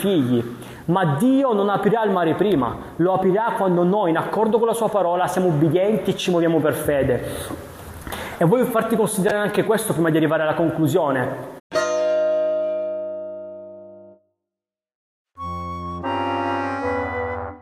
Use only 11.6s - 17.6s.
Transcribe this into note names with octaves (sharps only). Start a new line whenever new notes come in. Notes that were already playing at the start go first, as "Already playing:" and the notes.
G2 F4 D#5
F2 C4 C#6
G2 C4 C#4 F4 G4 A#5
E2 G2 B3 B4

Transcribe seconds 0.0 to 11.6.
figli. Ma Dio non aprirà il mare prima, lo aprirà quando noi, in accordo con la sua parola, siamo ubbidienti e ci muoviamo per fede. E voglio farti considerare anche questo prima di arrivare alla conclusione.